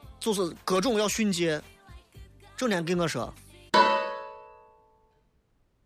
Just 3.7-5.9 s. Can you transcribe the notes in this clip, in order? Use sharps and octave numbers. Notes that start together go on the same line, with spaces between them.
A4 B4 C#5 D#5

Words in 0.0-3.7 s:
就是各种要训诫，整天跟我说